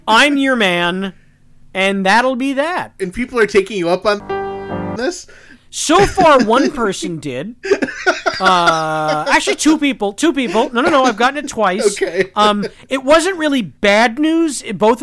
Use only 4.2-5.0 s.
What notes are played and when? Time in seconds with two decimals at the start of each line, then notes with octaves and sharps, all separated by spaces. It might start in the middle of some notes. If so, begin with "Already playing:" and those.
Already playing: G1 G2
4.29 G4
4.69 G1 G2 F3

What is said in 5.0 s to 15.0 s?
this? So far, one person did. Uh, actually, two people. Two people. No, no, no. I've gotten it twice. Okay. Um, it wasn't really bad news. It- both